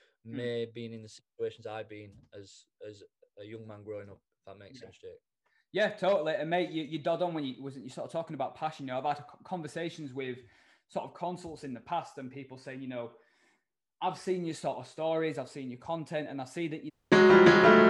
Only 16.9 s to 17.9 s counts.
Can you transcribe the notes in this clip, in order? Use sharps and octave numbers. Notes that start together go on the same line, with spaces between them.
F#3 G#3
F3 G3
F#3 G#3
G3 A3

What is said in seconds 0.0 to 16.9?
mm. may have been in the situations I've been as as a young man growing up, if that makes yeah. sense, Jake. Yeah, totally. And mate, you, you dod on when you wasn't you sort of talking about passion. You know, I've had conversations with sort of consults in the past and people saying, you know, I've seen your sort of stories, I've seen your content, and I see that you